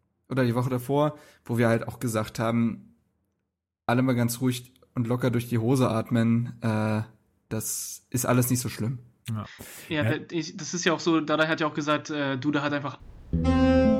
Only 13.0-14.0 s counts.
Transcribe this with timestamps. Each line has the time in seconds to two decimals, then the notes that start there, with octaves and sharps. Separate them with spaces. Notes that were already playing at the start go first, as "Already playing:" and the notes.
13.33 E2
13.45 C4
13.85 A3